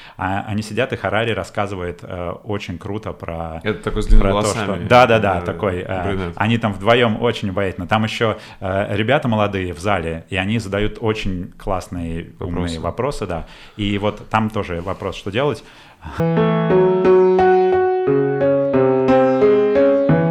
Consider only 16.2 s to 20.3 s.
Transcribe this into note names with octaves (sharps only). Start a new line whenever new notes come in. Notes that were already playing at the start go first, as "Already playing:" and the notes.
Already playing: E3
A3
F#3
F#3
F#4
F#4
C#3
C#4
C3
C4
G#3
C#4
E3